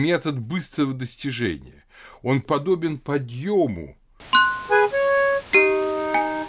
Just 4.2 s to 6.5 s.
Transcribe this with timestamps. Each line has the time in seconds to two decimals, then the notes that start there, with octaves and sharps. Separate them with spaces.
4.33 C6 F#6
4.71 G#4 B4 G#5
4.93 C#5
5.53 D#4 G4 C7
6.14 G#5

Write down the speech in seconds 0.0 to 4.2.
метод быстрого достижения. Он подобен подъему